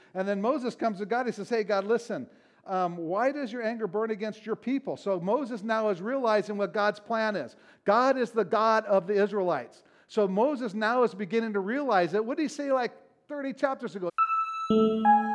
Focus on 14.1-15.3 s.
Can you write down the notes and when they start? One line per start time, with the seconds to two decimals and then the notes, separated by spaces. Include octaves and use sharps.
14.18 E6
14.70 A3
15.05 G#5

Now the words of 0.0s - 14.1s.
And then Moses comes to God. He says, Hey, God, listen, um, why does your anger burn against your people? So Moses now is realizing what God's plan is. God is the God of the Israelites. So Moses now is beginning to realize it. What did he say like 30 chapters ago?